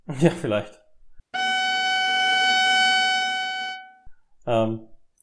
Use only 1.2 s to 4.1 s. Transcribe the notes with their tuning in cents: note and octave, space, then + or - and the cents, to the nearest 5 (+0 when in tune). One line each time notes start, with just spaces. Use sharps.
F#5 +30